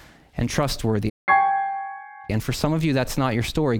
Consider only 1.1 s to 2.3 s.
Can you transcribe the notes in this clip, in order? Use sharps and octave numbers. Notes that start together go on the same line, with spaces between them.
G5 G#5 C#6 G#6 C7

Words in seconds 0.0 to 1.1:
and trustworthy.